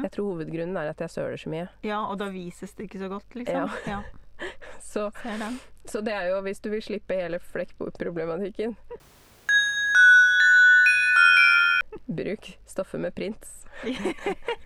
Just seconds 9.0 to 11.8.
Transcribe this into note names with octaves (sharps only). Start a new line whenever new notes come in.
G#6
F#6
A6
D#7
F6
D7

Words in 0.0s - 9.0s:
Jeg tror hovedgrunnen er at jeg søler så mye. Ja, og da vises det ikke så godt, liksom. Ja. Så, så det er jo hvis du vil slippe hele flekkproblematikken,